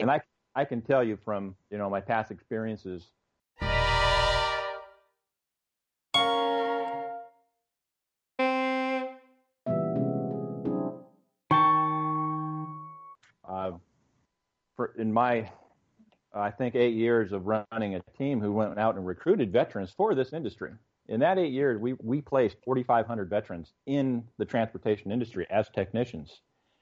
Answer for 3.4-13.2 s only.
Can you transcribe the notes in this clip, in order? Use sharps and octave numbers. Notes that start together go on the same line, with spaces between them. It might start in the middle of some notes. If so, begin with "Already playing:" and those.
E1 A#1 G4 A#4 D5 D#5 A#5 B5
C#4 A#4 F5 C#6
C4
A#2 C#3 E3 G3 B3 E5
C3 G#3 B3 C#4
G#4
F#3 C4 D4 E4 G#4
D#3 G5 A5 C#6